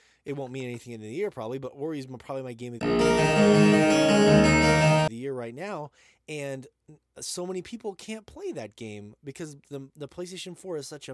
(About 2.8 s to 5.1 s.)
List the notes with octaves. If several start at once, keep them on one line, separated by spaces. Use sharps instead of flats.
A#1
A#3
D#3
G#2
D#3
D#3
C#4
G#3
D#2
D#4
A#3
D#3